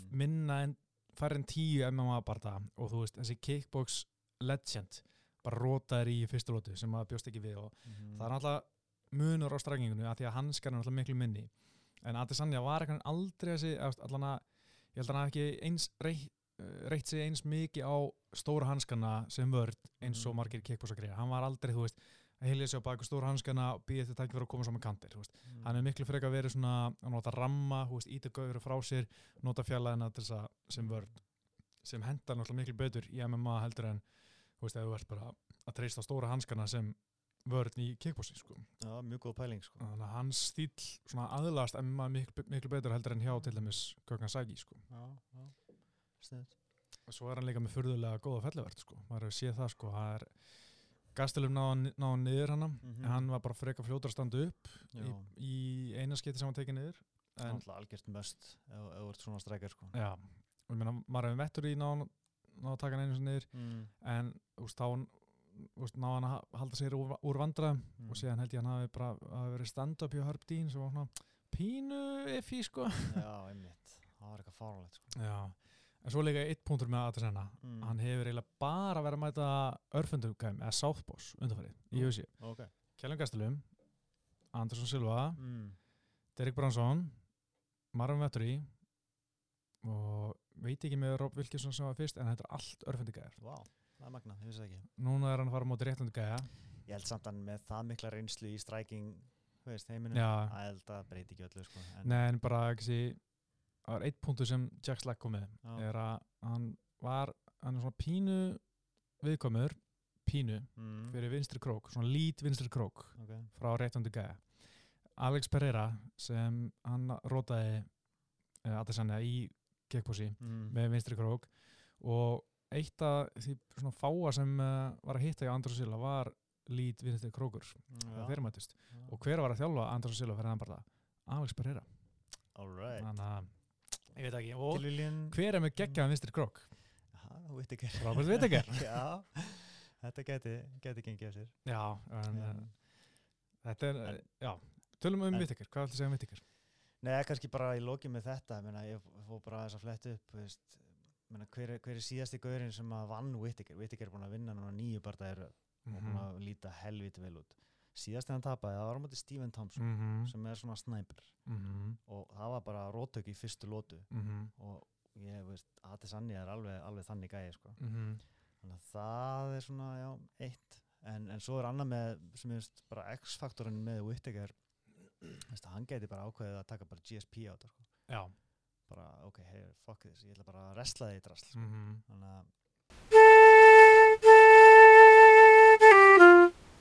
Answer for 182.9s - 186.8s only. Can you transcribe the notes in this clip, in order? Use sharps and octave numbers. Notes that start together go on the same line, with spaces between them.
A4
A4
A4
G4
F4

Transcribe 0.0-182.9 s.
minna en færri en tíu MMA barða og þú veist, þessi kickbox legend bara rótaður í fyrstu lótu sem maður bjóst ekki við og Mhm. það er náttúrulega munur á strækingunni að því að hanskar er náttúrulega miklu minni en Adesanya var eitthvað aldrei þessi allan að, ég held að hann ekki eins reitt, reitt sig eins mikið á stóra hanskana sem vörd eins og Mm. margir kickboxagreir, hann var aldrei þú veist, að hilja sig á baku stóra hanskana og býða þetta ekki fyrir að koma saman kantir, Mm. hann er miklu frekar verið svona að nota ramma, íta gauður frá sér nota fjallaðina til þess að sem vörd sem hendar náttúrulega miklu betur í MMA heldur en, þú veist, ef þú ert bara að treysta á stóra hanskana sem vörn í kickboxi, sko. Já, mjög góð pæling sko. þannig að hans stíl svona aðlast MMA miklu, miklu betur heldur en hjá til dæmis Gökhan Sæki, sko. Já, já, sniðt og svo er hann líka með furðulega góða fellivert, sko. Maður hefur séð það, sko, það er Gastelum náða náða niður hana Mhm. en hann var bara frekar fljótur að standa upp Já, í, í eina skiti sem hann tekið niður það er alltaf algjört möst ef þú ert svona strækjar sko. já, og ég meina, maður hefur vettur í náða náða að taka hann einu sinni niður mm. en, veist, þá þú veist, náða hann að ha- halda sér úr, úr vandræðum Mm. og síðan held ég hann hafi bara hafi verið stand-up hjá Herb Dean sem var svona pínu effi, sko Já, einmitt Það var eitthvað fáránlegt sko. Já, en svo líka eitt punktur með Adesanya mm. hann hefur eiginlega bara verið að mæta örfundugæm eða Southboss undanfarið í Mm. USA Ok Kjellin Gastelum, Andersson Silva mm. Derek Bransson Marvin Vettori og veit ekki með Rob Wilkinson sem var fyrst en þetta er allt örfundugæðar er ekki Núna er hann að fara móti réttundugæða Ég held samt hann með það mikla reynslu í stræking Þú veist, heiminu Já, Það held að breyti ekki öllu sko. en, Nei, en bara ekki það var eitt punktur sem Jack Slack kom með Já. er að hann var hann er svona pínu viðkomur pínu mm. fyrir vinstri krók svona lít vinstri krók okay. frá réttundi gæja Alex Pereira sem hann rótaði uh, Adesanya í kickbossi mm. með vinstri krók og eitt af því svona fáa sem uh, var að hitta í Andrós Silla var lít vinstri krókur Já. þegar þeir mættist Já. og hver var að þjálfa Andrós Silla fyrir hann bara Alex Pereira Alright þannig að ég veit ekki. Og Tilviljun hver er með geggjaðan krók Já, þú veit ekki. Robert Whittaker. Já, þetta geti, geti gengið af sér já, en, Já. uh, þetta er En- já, tölum um En- Whittaker. Hvað ætla að segja um Whittaker? Nei, kannski bara í lokin með þetta ég, meina, ég fór bara þess að fletta upp veist, meina, hver, er, hver er síðasti gaurinn sem að vann Whittaker? Whittaker er búin að vinna núna nýju barndæðir og búin Mhm. að líta helviti vel út síðasti hann tapaði, það var á móti Stephen Thompson Mhm. sem er svona snæpur Mhm. og það var bara rótök í fyrstu lótu Mhm. og ég veist, Adesanya er alveg, alveg þannig gæði sko. Mhm. þannig að það er svona, já, eitt en, en svo er annað með sem ég veist, bara X-faktorinn með Whittaker hann geti bara ákveðið að taka bara GSP á þetta sko. bara, ok, hey, fuck this, ég ætla bara að resla þig í drasl sko. Mhm. þannig að